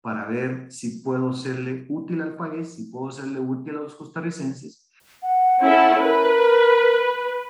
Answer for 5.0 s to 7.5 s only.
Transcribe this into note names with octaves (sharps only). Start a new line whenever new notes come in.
F#5
C#4 E4 A4
A#4 B4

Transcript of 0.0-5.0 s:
para ver si puedo serle útil al país, si puedo serle útil a los costarricenses.